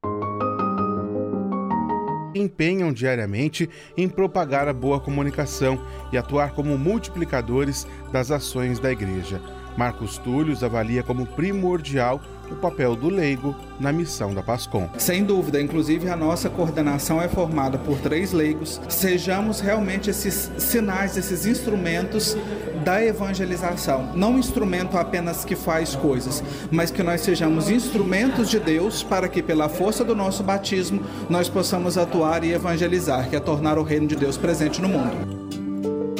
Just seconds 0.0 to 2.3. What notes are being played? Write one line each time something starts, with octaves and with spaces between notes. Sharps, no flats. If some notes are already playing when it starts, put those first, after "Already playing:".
G#2 C6
G#2 C#6
C4 D#6
G3 D#6
G#2 D#6
G#2
C4
G3
C4 C#6
D#2 A#5
G#3 A#5
D#3 A#5